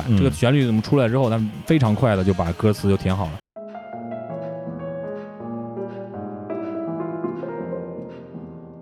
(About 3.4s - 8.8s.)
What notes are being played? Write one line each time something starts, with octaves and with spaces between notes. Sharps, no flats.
G#3 E5
F5
A#2 F5
E5
E3 C#5
E2
C#5
G#3
A#2
G3
G#2
G3 E4
E4
E3
F4
C3 F4
C5
A#4
F2
C5
C3
E2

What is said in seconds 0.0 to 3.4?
嗯这个旋律怎么出来之后，他非常快的就把歌词就填好了。